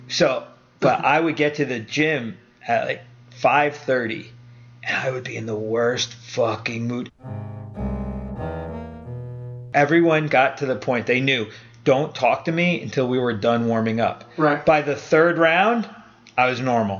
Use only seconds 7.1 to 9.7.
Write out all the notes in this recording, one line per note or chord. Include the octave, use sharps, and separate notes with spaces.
G#2 C3
C2 G#3
E2 D#3
A#3
B2